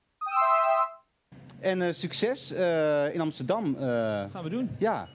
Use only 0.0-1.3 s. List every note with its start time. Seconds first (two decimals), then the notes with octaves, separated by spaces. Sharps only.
0.21 D#6
0.26 G5
0.31 E6
0.36 C6
0.41 E5